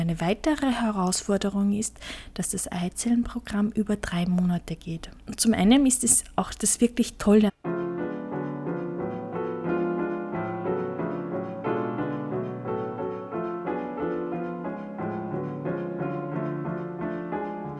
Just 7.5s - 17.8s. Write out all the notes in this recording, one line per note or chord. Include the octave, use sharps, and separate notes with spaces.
C#3 F3 A3 F4
G#3 B3 D4
D3 F#3 B3 D4 G#4
C#3 F3 B3 D4
A2 F#3 B3
F3 B3 F#4 A4
F3 G#3 B3 D4 F4
G#3 D4 F4
A2 F3 A3
C#3 F#3 B3 F#4 A4
C#3 F3 A3 D4
A2 F#3 C#4
B2 G#3 D4 F4 A4
D3 G#3 B3 D4
B2 F#3 A3
A2 F#3 B3 F#4 A4
F#3 C#4 F#4 A4
F3 A3 F4 A4
F#3 B3 D4 G#4
F3 B3 D4 F4 A4
F3 B3 F4
G#3 C#4 G#4
A2 F3 G#3
D3 F#3 B3
F3 G#3 C#4
D3 F#3 C#4 F4
D3 F3 A3
F3 A3 D4 F#4
F3 A3 D4
F3 G#3 D4 G#4
D3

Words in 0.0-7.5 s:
eine weitere Herausforderung ist, dass das Eizellenprogramm über drei Monate geht. Und zum einen ist es auch das wirklich Tolle